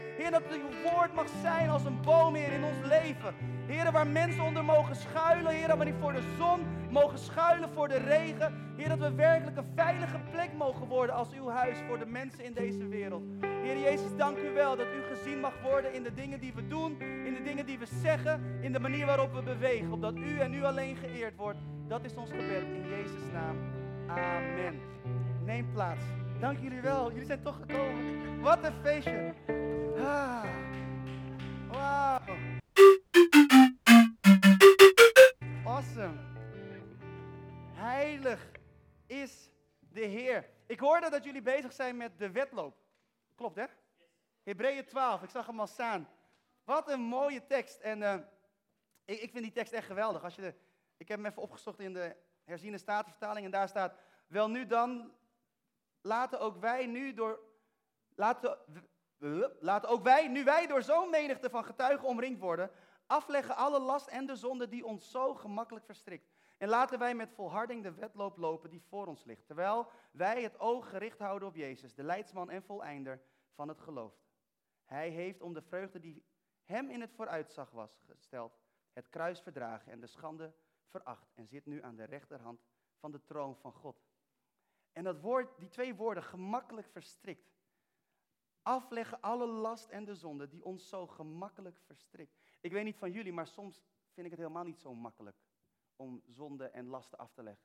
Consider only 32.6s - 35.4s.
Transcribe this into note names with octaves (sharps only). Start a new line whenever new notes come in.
G4
F4
D4
C4
A#3
G3
G3
G4
G4
A#4
C5